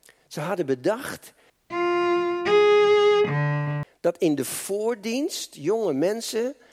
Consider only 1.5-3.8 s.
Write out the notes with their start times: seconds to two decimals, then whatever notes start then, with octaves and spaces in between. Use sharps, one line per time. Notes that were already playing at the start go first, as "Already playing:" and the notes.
1.71 F4
2.46 G#4
3.28 D3